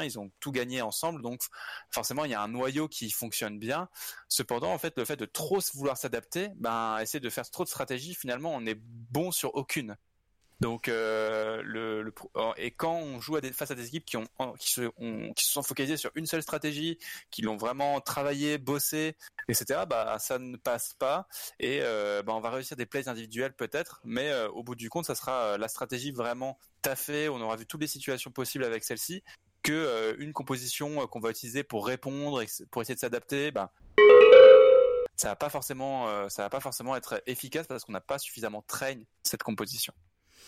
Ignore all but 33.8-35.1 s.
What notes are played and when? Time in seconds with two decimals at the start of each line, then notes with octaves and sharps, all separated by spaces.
33.98 G#4
34.09 B4
34.21 A4
34.32 C5
34.44 B4